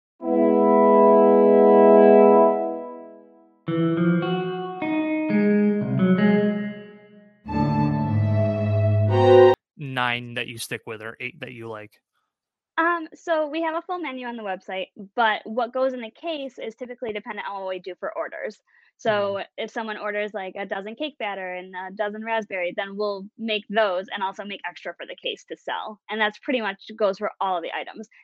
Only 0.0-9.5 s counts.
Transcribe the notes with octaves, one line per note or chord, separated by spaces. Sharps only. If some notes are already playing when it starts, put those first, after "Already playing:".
G#3 B3 E4
E3
F3
F#4
D#4
G#3
C2
F#3
G#3
D#2 A2 D3 A5
G#2 E5
B3 F#4 B4 C5 G5 A#5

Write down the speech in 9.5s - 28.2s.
nine that you stick with or eight that you like? Um, so we have a full menu on the website, but what goes in the case is typically dependent on what we do for orders. So if someone orders like a dozen cake batter and a dozen raspberry, then we'll make those and also make extra for the case to sell. And that's pretty much goes for all of the items.